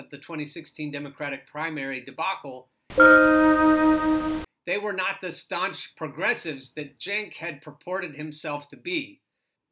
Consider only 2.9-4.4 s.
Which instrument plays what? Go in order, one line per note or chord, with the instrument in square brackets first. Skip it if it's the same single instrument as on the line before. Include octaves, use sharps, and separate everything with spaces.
[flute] D#4 [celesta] C5 F6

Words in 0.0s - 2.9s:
of the 2016 Democratic primary debacle,